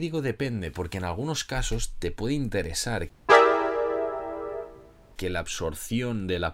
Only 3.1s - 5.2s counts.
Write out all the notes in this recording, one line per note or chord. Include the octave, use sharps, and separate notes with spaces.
E4 G4 G#4 A#4 D5 E5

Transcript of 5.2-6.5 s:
que la absorción de la